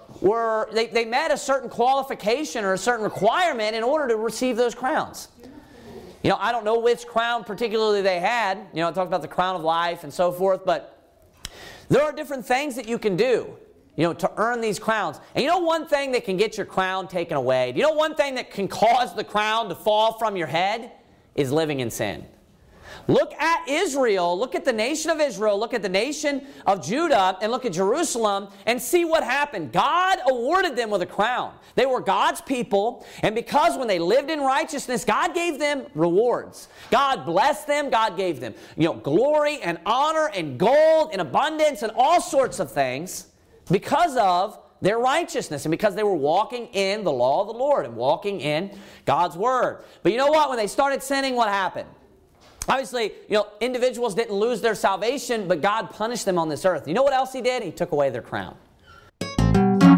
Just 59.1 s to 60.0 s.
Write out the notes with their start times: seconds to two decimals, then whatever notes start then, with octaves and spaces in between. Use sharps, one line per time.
59.21 C#5
59.38 A1 C4
59.54 B2 G3
59.81 F3 F#3 C#4 D#4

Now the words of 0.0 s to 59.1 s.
were, they, they met a certain qualification or a certain requirement in order to receive those crowns. You know, I don't know which crown particularly they had. You know, I talked about the crown of life and so forth, but there are different things that you can do you know, to earn these crowns. And you know one thing that can get your crown taken away? Do you know one thing that can cause the crown to fall from your head? Is living in sin. Look at Israel, look at the nation of Israel, look at the nation of Judah, and look at Jerusalem and see what happened. God awarded them with a crown. They were God's people, and because when they lived in righteousness, God gave them rewards. God blessed them, God gave them, you know, glory and honor and gold and abundance and all sorts of things because of their righteousness and because they were walking in the law of the Lord and walking in God's word. But you know what? When they started sinning, what happened? Obviously, you know, individuals didn't lose their salvation, but God punished them on this earth. You know what else He did? He took away their crown.